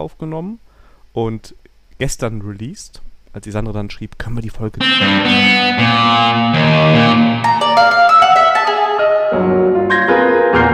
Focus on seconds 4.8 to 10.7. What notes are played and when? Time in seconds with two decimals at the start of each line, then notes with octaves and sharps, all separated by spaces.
4.81 C4
5.01 G2
5.25 B3
5.78 A#2
6.53 D#2
6.94 A#2
7.44 A#5
7.61 D5
7.77 F5
7.91 F5
8.09 E6
8.22 F#5
8.36 E5
8.55 A5
8.67 G#4
8.98 D#5 F6
9.31 G1 F#3 A#3
9.75 F4
9.90 C6 G6 G#6 A#6
10.08 C4 F4 G#4 A#4 B4
10.53 E2 A#2 A#4 F6 G6 C7